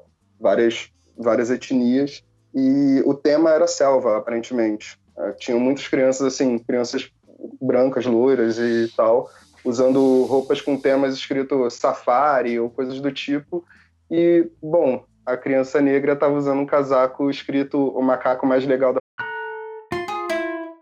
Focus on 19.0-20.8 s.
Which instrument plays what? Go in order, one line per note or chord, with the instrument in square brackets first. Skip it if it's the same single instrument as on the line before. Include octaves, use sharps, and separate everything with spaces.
[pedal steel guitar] A4 A#5 F#6
[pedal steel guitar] F4 [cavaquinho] C6
[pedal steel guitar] F4 [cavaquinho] G#4
[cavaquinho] E4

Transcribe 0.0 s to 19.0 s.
várias, várias etnias. E o tema era selva, aparentemente. É, tinham muitas crianças, assim, crianças brancas, loiras e tal, usando roupas com temas escrito safari ou coisas do tipo. E, bom, a criança negra estava usando um casaco escrito o macaco mais legal da